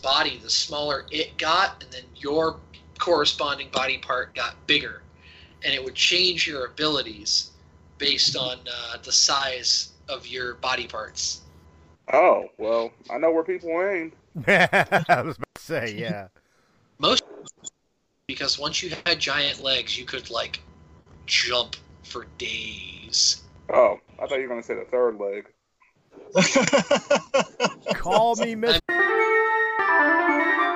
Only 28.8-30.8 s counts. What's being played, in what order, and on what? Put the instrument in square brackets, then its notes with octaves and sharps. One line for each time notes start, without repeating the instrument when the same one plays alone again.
[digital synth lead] F4 [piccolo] A#6
[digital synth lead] G4
A4
[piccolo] C#7
A#6
[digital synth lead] G4 [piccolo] A6
[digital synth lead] E4
D4
E4
F4
[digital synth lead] D4 [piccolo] C#7
[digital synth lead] E4 [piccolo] A#6
[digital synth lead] G4
[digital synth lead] F4 [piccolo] D6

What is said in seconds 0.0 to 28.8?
body, the smaller it got, and then your corresponding body part got bigger. And it would change your abilities based on uh, the size of your body parts. oh well, I know where people aim. I was about to say, yeah. Most because once you had giant legs, you could like jump for days. Oh, I thought you were gonna say the third leg. Call me Mr.